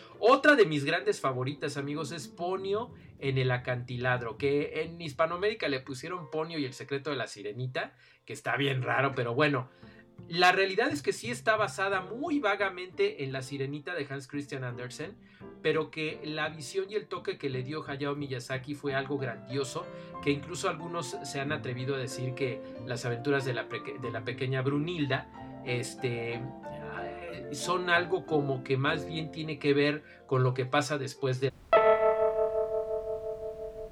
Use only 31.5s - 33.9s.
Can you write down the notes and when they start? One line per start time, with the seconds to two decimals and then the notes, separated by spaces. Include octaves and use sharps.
31.73 A4 D#5 E5